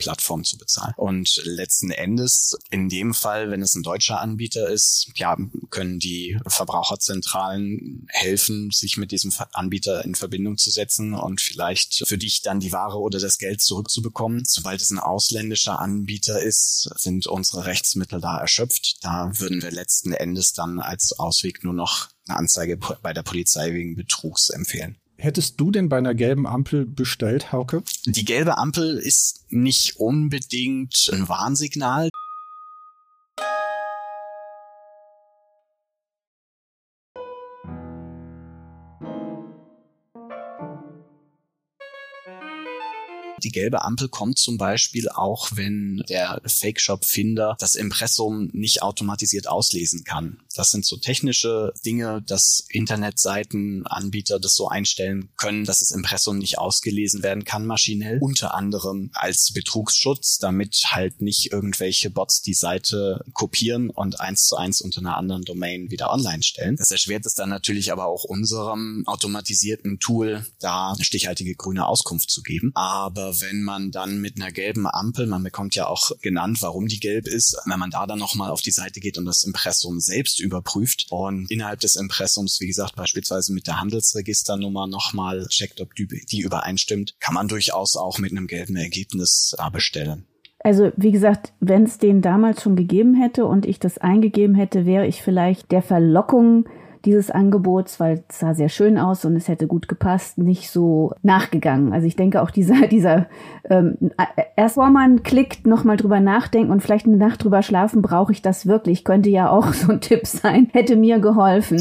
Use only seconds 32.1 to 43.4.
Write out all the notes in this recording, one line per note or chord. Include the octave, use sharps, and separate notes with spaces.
D#6
D#5 G#5
B4
E2 B2
D3 E3 A3 A#3 C4 D#4
A#3
C5 D5 E5 F5 C#6
D3 E3 F#3 D4
C#5
C#5
C#5
F#3
D#4
B4
A5
A4
F4
F4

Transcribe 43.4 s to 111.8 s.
Die gelbe Ampel kommt zum Beispiel auch, wenn der Fake-Shop-Finder das Impressum nicht automatisiert auslesen kann. Das sind so technische Dinge, dass Internetseitenanbieter das so einstellen können, dass das Impressum nicht ausgelesen werden kann maschinell. Unter anderem als Betrugsschutz, damit halt nicht irgendwelche Bots die Seite kopieren und eins zu eins unter einer anderen Domain wieder online stellen. Das erschwert es dann natürlich aber auch unserem automatisierten Tool, da eine stichhaltige grüne Auskunft zu geben. Aber wenn man dann mit einer gelben Ampel, man bekommt ja auch genannt, warum die gelb ist, wenn man da dann nochmal auf die Seite geht und das Impressum selbst überprüft und innerhalb des Impressums, wie gesagt, beispielsweise mit der Handelsregisternummer nochmal checkt, ob die, die übereinstimmt, kann man durchaus auch mit einem gelben Ergebnis da bestellen. Also wie gesagt, wenn es den damals schon gegeben hätte und ich das eingegeben hätte, wäre ich vielleicht der Verlockung dieses Angebots, weil es sah sehr schön aus und es hätte gut gepasst, nicht so nachgegangen. Also ich denke auch dieser, dieser ähm, erst vor man klickt, nochmal drüber nachdenken und vielleicht eine Nacht drüber schlafen, brauche ich das wirklich? Könnte ja auch so ein Tipp sein, hätte mir geholfen.